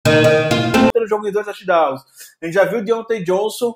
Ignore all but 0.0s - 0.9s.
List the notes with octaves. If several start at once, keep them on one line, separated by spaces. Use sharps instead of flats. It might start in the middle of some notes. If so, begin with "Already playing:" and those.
D#3
D#3
F4
A3 C4 A4